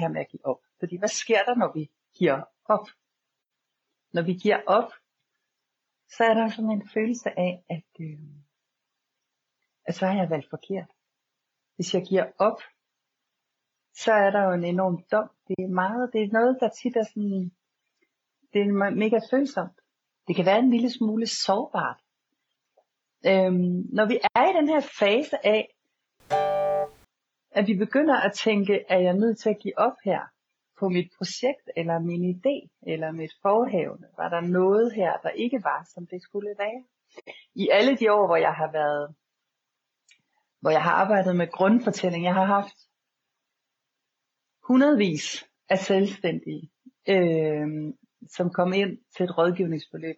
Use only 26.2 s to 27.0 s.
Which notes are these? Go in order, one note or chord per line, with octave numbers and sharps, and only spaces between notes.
D3 G3 D5 G5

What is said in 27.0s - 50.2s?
at vi begynder at tænke, er jeg nødt til at give op her på mit projekt, eller min idé, eller mit forhævne? Var der noget her, der ikke var, som det skulle være? I alle de år, hvor jeg har været, hvor jeg har arbejdet med grundfortælling, jeg har haft hundredvis af selvstændige, øh, som kom ind til et rådgivningsforløb.